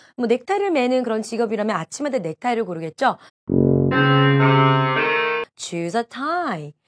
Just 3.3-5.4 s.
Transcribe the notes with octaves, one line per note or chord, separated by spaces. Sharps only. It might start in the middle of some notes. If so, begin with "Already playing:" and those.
F#1
C#3 F3 B3 C4
C3
D#3 A3